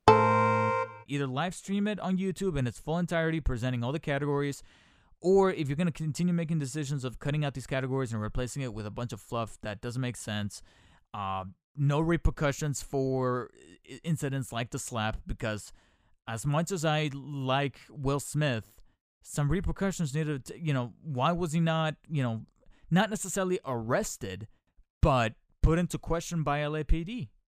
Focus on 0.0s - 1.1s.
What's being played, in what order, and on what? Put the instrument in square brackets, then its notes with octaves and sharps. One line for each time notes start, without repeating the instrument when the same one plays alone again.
[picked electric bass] A2 [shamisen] A4 [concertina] A#4 C5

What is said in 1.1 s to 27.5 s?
Either live stream it on YouTube in its full entirety, presenting all the categories, or if you're going to continue making decisions of cutting out these categories and replacing it with a bunch of fluff that doesn't make sense, uh, no repercussions for incidents like the slap, because as much as I like Will Smith, some repercussions needed to, you know, why was he not, you know, not necessarily arrested, but put into question by LAPD?